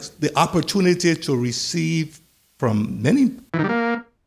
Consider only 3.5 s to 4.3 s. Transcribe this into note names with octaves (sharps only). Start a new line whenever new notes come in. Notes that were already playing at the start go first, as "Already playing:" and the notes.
E3
D#3
G3
A#3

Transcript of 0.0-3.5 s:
the opportunity to receive from many